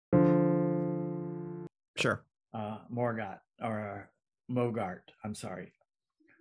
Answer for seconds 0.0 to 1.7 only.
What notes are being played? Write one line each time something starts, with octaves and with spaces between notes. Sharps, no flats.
D3 F3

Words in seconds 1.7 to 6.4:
Sure. uh, Morgott or Mogart. I'm sorry.